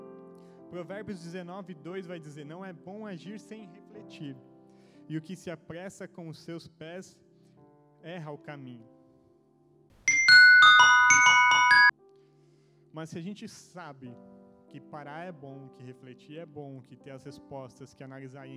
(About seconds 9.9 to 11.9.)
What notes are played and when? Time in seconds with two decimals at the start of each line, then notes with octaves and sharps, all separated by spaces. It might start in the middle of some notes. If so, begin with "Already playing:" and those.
10.08 C7
10.28 F#6
10.62 D#6
10.79 B5
11.10 C#7
11.26 B5
11.51 B5
11.71 G#6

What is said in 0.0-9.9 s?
Provérbios 19, 2 vai dizer: Não é bom agir sem refletir, e o que se apressa com os seus pés erra o caminho.